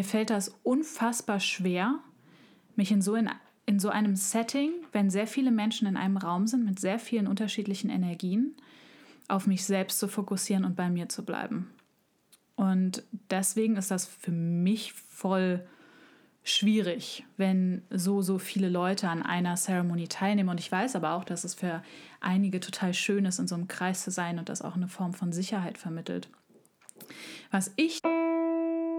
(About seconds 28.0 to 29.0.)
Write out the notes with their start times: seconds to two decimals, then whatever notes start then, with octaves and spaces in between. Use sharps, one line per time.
28.05 E4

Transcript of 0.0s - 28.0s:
fällt das unfassbar schwer, mich in so in in so einem Setting, wenn sehr viele Menschen in einem Raum sind mit sehr vielen unterschiedlichen Energien, auf mich selbst zu fokussieren und bei mir zu bleiben. Und deswegen ist das für mich voll schwierig, wenn so, so viele Leute an einer Ceremony teilnehmen. Und ich weiß aber auch, dass es für einige total schön ist, in so einem Kreis zu sein und das auch eine Form von Sicherheit vermittelt. Was ich